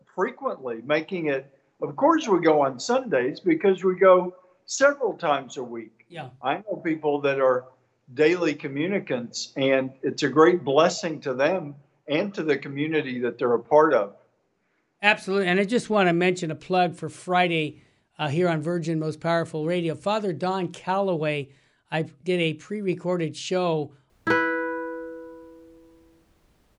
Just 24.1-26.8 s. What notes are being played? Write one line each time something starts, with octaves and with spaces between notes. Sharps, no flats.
E4 B4